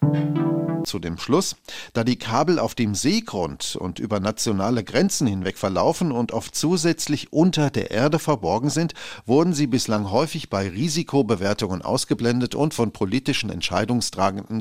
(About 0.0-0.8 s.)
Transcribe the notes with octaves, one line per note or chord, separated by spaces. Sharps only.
D3 E3
G3 B3 E4
E3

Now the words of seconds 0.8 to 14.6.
zu dem Schluss, da die Kabel auf dem Seegrund und über nationale Grenzen hinweg verlaufen und oft zusätzlich unter der Erde verborgen sind, wurden sie bislang häufig bei Risikobewertungen ausgeblendet und von politischen Entscheidungstragenden